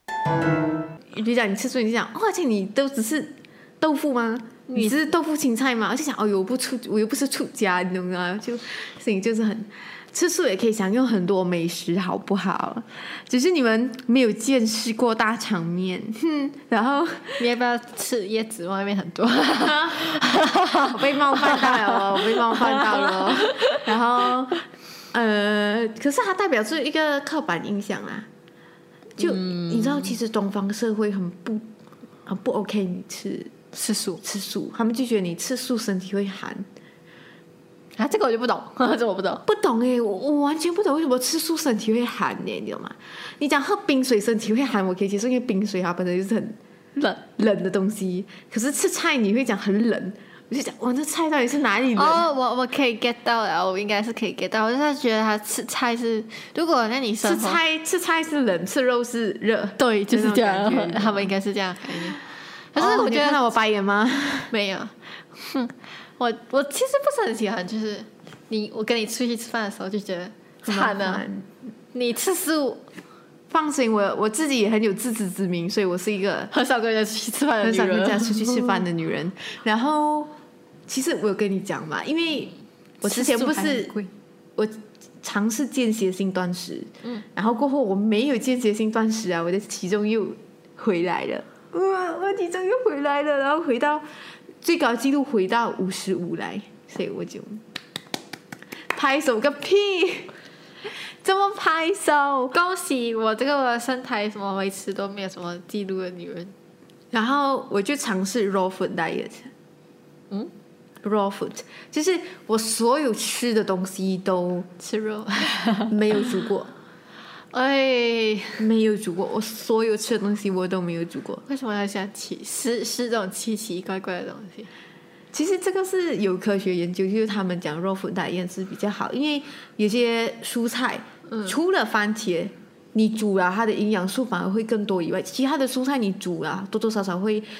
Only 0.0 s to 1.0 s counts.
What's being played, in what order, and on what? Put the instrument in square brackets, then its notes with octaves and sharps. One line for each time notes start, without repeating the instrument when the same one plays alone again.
[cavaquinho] A5
[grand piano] E3 [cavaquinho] B4
[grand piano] D#3 [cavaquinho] E5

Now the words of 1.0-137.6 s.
比如讲你吃素，你就讲，哦而且你都只是豆腐吗？你只是豆腐青菜嘛？我就想，哦哟，我不出，我又不是出家，你懂吗？就所以就是很吃素也可以享用很多美食，好不好？只是你们没有见识过大场面，哼。然后你要不要吃椰子？外面很多。我 被冒犯到了哦，我被冒犯到了哦。然后，呃，可是它代表是一个刻板印象啊。就、你知道，其实东方社会很不 很不 OK，你吃 吃素吃素，他们就觉得你吃素身体会寒。啊？这个我就不懂，这我不懂。不懂诶，我我完全不懂为什么吃素身体会寒呢？你懂吗？你讲喝冰水身体会寒，我可以接受，因为冰水它本身就是很冷冷的东西。可是吃菜你会讲很冷，我就讲哇，这菜到底是哪里冷？哦，我我可以 get 到了，我应该是可以 get 到。我就是觉得他吃菜是，如果那你吃菜吃菜是冷，吃肉是热。对，就是这样他们应该是这样。可是哦我觉得你看到我白眼吗？没有，哼，我我其实不是很喜欢，就是你我跟你出去吃饭的时候就觉得惨了，你吃素放心，我我自己也很有自知之明，所以我是一个很少跟人家出去吃饭的女很少跟人家，出去吃饭的 女人。然后，其实我有跟你讲嘛，因为我之前不是我尝试间歇性断食，嗯，然后过后我没有间歇性断食啊，我的体重又回来了，哇，我体重又回来了，然后回到最高纪录回到五十五来，所以我就拍手。个屁，怎么拍手？恭喜我这个身材什么维持都没有什么记录的女人。然后我就尝试 raw food diet，嗯，raw food 就是我所有吃的东西都吃肉，没有煮过，哎，没有煮过，我所有吃的东西我都没有煮过。为什么要想奇是是这种奇奇怪怪的东西？其实这个是有科学研究，就是他们讲 raw food diet 是比较好，因为 有些蔬菜，除了番茄，你煮了它的营养素反而会更多以外，其他的蔬菜你煮了多多少少会